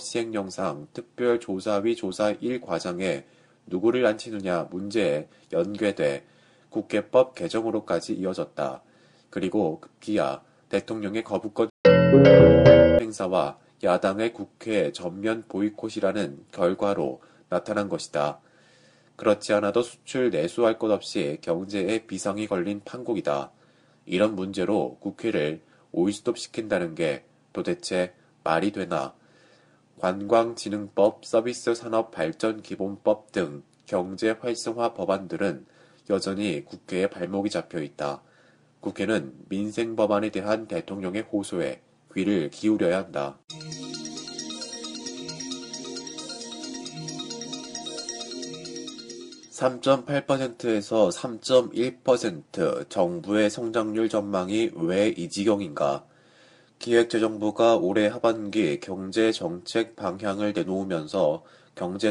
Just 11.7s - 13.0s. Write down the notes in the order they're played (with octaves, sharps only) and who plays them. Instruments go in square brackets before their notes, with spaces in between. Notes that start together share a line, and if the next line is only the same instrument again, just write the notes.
[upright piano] F1 [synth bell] B4 C#5
[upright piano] C#3
[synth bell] C5 D5
[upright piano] E2
[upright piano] E2 [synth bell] C5 D5